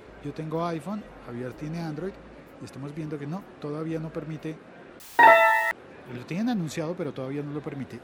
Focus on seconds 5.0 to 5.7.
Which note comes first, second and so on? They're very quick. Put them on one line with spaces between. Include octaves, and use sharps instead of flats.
A#5 A5 E5